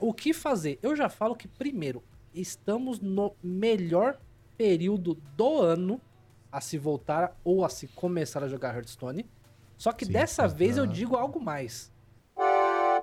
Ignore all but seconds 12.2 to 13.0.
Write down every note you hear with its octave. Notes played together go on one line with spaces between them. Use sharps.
F4 G4 A4 D5 F#5 G5